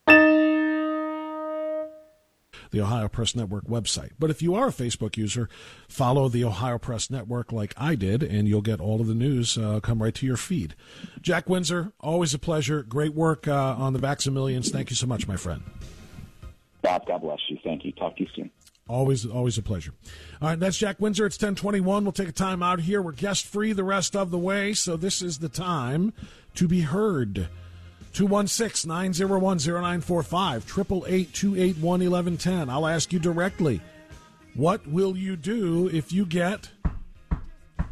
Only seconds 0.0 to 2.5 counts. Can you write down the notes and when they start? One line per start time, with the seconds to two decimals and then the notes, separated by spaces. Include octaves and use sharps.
0.08 D#4 A6 E7